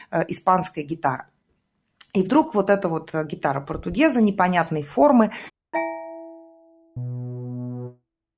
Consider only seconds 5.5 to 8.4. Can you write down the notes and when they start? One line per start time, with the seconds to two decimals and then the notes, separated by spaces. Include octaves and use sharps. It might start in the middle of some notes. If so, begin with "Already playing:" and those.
5.73 E4 E5 G#5
6.96 B2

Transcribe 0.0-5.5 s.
испанская гитара. И вдруг вот эта вот э, гитара португеза непонятной формы,